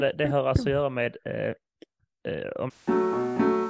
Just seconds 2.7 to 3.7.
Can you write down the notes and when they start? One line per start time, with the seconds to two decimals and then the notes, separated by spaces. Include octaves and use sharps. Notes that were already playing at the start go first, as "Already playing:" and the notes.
2.87 F#3 A3
3.13 B2
3.36 F#3 A3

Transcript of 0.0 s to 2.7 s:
det, det har alltså att göra med eh, eh, om